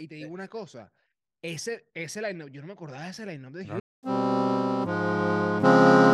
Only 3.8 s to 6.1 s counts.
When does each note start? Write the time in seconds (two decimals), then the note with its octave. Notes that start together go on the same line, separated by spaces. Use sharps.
4.05 B2 G3 C4
4.83 G#2 F3 G#3
5.62 C#3 F3 G#3 C4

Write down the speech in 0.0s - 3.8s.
Y te digo una cosa. Ese, ese line yo no me acordaba de ese line de No, Houston.